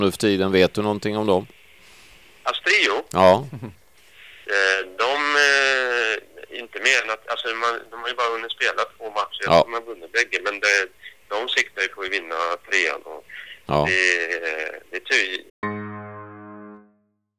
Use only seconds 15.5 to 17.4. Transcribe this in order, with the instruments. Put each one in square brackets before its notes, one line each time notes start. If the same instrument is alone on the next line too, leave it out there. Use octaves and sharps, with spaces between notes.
[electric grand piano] G#2 G#4 C6 A6 A#6 C#7